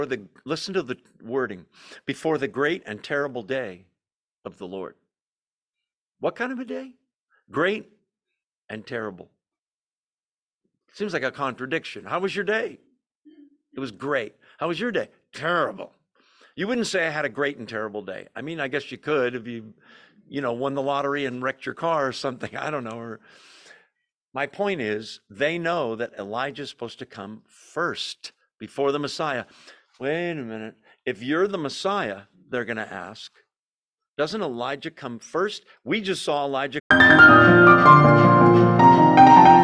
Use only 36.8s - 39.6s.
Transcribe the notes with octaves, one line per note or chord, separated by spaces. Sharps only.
F2 G6
A6
D#3 G6
F6
A#2 D#6
F3
F2 D6
D3 C6
A#2
F3
A#2
F3
C3 A#5
D#3
C3 G5
A#5
F3 A5
G5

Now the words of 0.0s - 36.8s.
the, listen to the wording, before the great and terrible day of the Lord. What kind of a day? Great and terrible Seems like a contradiction. How was your day? It was great. How was your day? Terrible. You wouldn't say I had a great and terrible day. I mean, I guess you could if you, you know, won the lottery and wrecked your car or something. I don't know. Or my point is, they know that Elijah is supposed to come first before the Messiah. Wait a minute. If you're the Messiah, they're going to ask, doesn't Elijah come first? We just saw Elijah